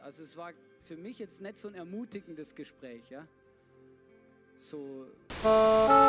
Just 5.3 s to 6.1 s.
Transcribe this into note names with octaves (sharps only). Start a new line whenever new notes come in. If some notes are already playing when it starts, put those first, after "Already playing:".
A3
C#4 A4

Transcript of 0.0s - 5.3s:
Also es war für mich jetzt nicht so ein ermutigendes Gespräch, ja. So